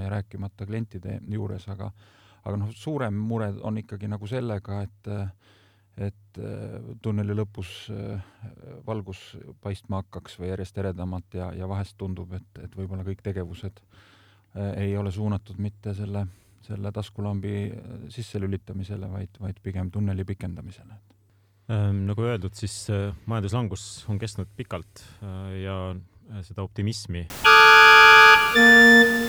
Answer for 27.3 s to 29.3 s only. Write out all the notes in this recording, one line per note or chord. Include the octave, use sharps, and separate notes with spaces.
A4 D6 D#6 F6 F#6 G#6
A#3 A6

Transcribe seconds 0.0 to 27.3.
ja rääkimata klientide juures, aga aga noh, suurem mure on ikkagi nagu sellega, et et äh, tunneli lõpus äh, valgus paistma hakkaks või järjest eredamalt ja, ja vahest tundub, et, et võib-olla kõik tegevused ei ole suunatud mitte selle, selle taskulambi sisselülitamisele, vaid, vaid pigem tunneli pikendamisele. Ähm, nagu öeldud, siis majanduslangus on kestnud pikalt ja seda optimismi,